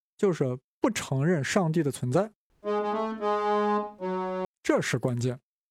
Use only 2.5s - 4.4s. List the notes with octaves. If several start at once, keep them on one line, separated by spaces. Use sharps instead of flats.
G#3
G#3
A3
G#3
F#3